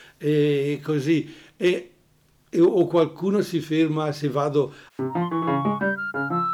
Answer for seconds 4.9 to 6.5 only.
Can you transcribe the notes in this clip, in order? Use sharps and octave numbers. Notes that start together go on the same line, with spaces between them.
C3
A#5
F3
C6
E3 C#6
E3
C#3
G#3
G3 G6
F6
C#3 F6
F3 E6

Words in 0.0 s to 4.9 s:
e così. E, e, o qualcuno si ferma, se vado